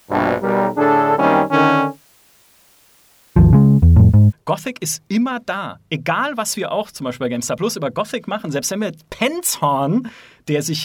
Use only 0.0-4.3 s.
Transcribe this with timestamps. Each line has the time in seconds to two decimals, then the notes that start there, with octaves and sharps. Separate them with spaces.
0.10 A#1 G2 B2
0.42 B1 G3 A#4
0.77 A2 D3 D4 G#4 A4
1.18 F#2 D#3 G3 A#3 C4 C#4
1.51 D3 D#3 C#4
3.36 G#1 D#2 F3
3.53 C#3 G#3
3.82 E2
3.96 F2 A2
4.14 G#2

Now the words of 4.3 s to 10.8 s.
Gothic ist immer da. Egal, was wir auch zum Beispiel bei GameStar Plus über Gothic machen, selbst wenn wir Penzhorn, der sich